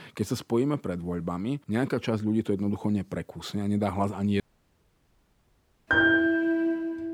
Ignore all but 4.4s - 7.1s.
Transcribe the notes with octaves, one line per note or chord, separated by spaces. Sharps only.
E4 G6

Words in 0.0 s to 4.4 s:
Keď sa spojíme pred voľbami, nejaká časť ľudí to jednoducho neprekusne a nedá hlas ani